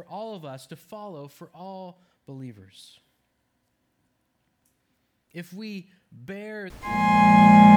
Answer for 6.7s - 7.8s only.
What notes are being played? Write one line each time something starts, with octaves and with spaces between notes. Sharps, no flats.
A#2 F3 G#3 G#5 C6